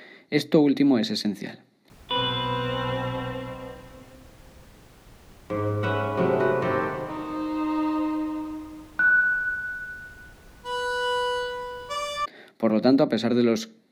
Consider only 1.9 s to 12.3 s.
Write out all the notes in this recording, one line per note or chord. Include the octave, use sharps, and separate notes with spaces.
B1 B2 C4 B4
G#2
C#4 B4 E5 F#5
C3 F#3 G#3 A3
F#4 B4
D#3 C4 G4 A4
D#4 C5
F#6
B4
D5